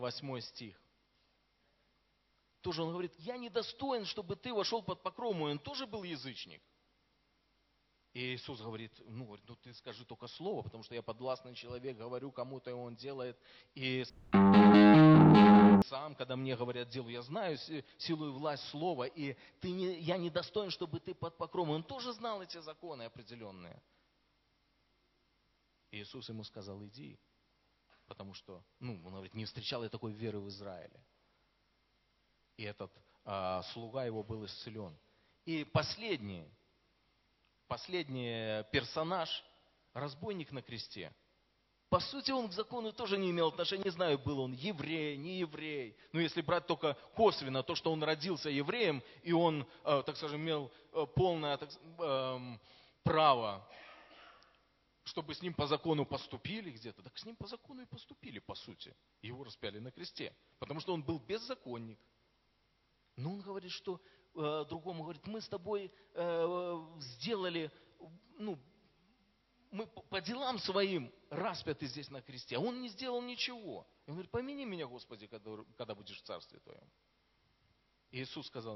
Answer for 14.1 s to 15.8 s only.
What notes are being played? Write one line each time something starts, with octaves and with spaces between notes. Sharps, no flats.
G2
G#3
D#4
D#3
G2
G#3
G2